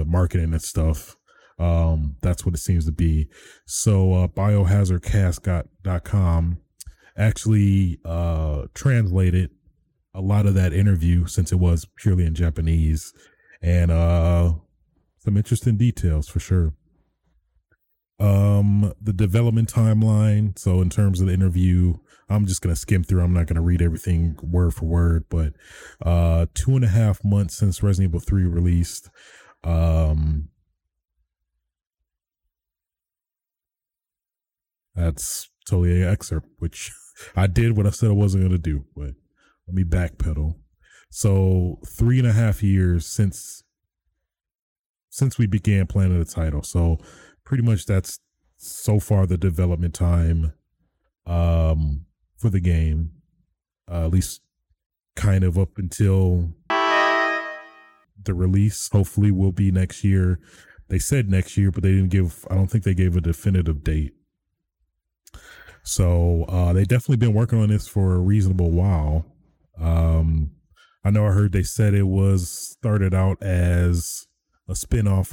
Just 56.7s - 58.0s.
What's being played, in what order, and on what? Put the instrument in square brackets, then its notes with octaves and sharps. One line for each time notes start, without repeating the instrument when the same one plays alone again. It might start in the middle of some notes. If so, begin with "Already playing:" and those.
Already playing: [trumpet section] A3 E4 G4
D#5